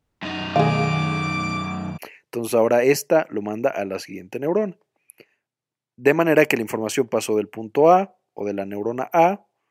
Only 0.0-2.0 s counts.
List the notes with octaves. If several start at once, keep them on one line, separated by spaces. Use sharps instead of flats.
F#2 D#4
B2 D#3 A3 G#4 F5 D6